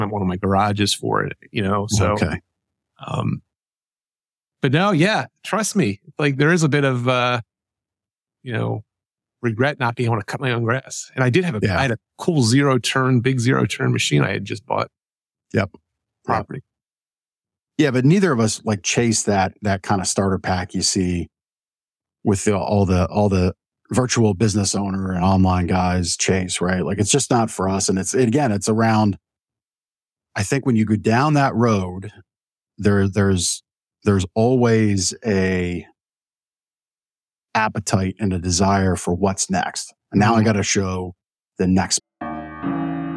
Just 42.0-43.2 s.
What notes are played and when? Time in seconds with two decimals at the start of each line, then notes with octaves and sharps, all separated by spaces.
42.21 D#2
42.62 C#3 E3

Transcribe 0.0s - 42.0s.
up one of my garages for it, you know. So, okay. Um, but no, yeah, trust me. Like there is a bit of, uh, you know, regret not being able to cut my own grass. And I did have a, yeah. I had a cool zero turn, big zero turn machine I had just bought. Yep. Property. Yeah, but neither of us like chase that that kind of starter pack you see with the, all the all the virtual business owner and online guys chase, right? Like it's just not for us. And it's, again, it's around, I think when you go down that road, there, there's, there's always a appetite and a desire for what's next. And now mm-hmm. I got to show the next